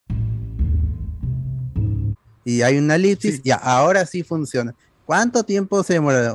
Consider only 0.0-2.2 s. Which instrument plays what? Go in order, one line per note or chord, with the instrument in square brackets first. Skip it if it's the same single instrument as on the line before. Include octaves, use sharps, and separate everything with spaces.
[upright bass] A1
G1 D#2
G#3
C3
C#2 G#2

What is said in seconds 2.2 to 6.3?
Y hay una elipsis y ahora sí funciona. ¿Cuánto tiempo se demora?